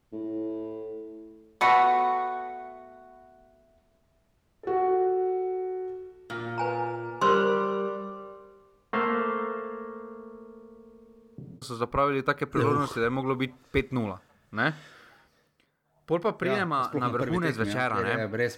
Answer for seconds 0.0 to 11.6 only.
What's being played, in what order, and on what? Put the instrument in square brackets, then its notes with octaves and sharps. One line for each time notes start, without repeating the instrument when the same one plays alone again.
[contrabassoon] A2
[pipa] A3 B3 F#4
[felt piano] F#4 A4
[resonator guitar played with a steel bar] A#2
[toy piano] B4 G#5 A#5
[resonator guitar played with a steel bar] G3 [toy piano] A#4 C5 C6
[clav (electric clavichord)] A3 A#3 C5 F5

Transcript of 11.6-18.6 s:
so zapravili take priložnosti, da je moglo biti 5-0. Pol pa prijema ja, na vrhunec večera. Ja, je brez